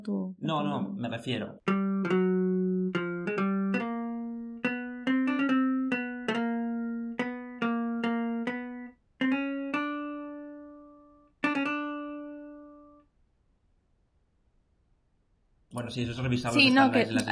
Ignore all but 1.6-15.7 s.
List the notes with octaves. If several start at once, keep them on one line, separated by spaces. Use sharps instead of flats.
G3
F3
F#3
F3
G#3
G3
B3
A#3
B3
C4
D4
C#4
C4
B3
A3
A#3
B3
A#3
A#3
B3
C4
C#4
D4
D4
C#4
D4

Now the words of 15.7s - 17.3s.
Bueno, sí, eso es revisable. Sí, no, que,